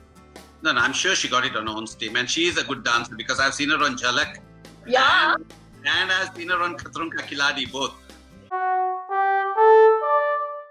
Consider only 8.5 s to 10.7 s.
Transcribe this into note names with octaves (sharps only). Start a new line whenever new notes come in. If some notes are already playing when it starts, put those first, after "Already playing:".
Already playing: F#4
G4
A4
D5